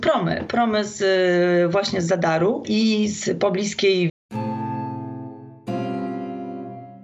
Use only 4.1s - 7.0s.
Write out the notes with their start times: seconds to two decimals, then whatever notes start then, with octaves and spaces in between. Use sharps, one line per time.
4.31 A2 C3 G#4 A5
5.67 G2 B2 G3 C4 C#4 F4